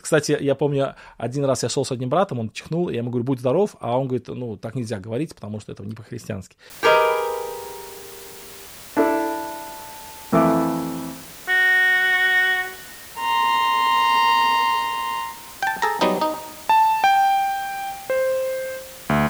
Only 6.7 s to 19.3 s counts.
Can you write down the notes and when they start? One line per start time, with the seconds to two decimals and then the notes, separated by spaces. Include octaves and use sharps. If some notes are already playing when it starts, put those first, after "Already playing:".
6.83 G4 G#4 A#4 B4 D#5
8.97 D4 E4 A4
10.32 F2 E3 A3 E4 D6
11.49 F#4
13.19 A#5 C6
15.63 G5 A5
15.82 G#4 A4 A#5
16.01 F#3 G3 B3 D#4
16.21 D#4
16.69 A5
17.04 G5
18.10 C5
19.09 D2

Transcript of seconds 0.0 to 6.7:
Кстати, я помню, один раз я шел с одним братом, он чихнул, я ему говорю «будь здоров», а он говорит, ну, так нельзя говорить, потому что это не по-христиански.